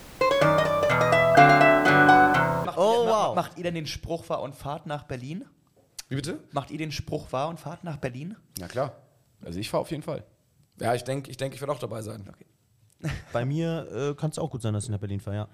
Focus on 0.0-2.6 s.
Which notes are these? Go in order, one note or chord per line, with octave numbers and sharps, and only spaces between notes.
C5
C#5
F#2 D#3 D5
D#5
D5
D5
E2 B2
D#5
E5
D3 F#3 A3 C4 F5
F5
E5
G2 D3 F#3 B3
F#5
E2 C3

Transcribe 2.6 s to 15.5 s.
macht, Oh, ihr, wow. macht ihr denn den Spruch und fahrt nach Berlin? Wie bitte? Macht ihr den Spruch wahr und fahrt nach Berlin? Na klar. Also ich fahre auf jeden Fall. Ja, ich denke, ich, denk, ich werde auch dabei sein. Bei mir äh, kann es auch gut sein, dass ich nach Berlin fahre, ja.